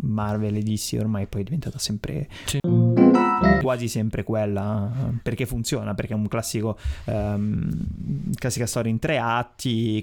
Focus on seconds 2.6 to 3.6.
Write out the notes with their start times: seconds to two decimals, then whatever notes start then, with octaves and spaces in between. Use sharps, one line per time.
2.64 A#2 F3
2.97 G#3 B3 C4 F4
3.14 F#5 A#5 B5 E6
3.41 D2 F3 G3 E5 F5 A#6